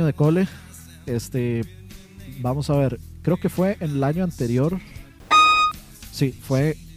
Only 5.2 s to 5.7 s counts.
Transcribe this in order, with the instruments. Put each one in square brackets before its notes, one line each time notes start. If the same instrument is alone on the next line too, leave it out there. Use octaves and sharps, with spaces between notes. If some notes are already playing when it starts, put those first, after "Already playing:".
[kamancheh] D#6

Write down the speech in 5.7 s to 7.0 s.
sí, fue